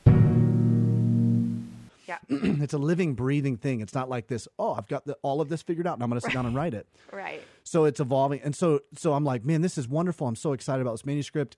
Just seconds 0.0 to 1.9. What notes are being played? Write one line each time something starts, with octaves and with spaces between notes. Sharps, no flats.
A#2 D#3 F#3 A#3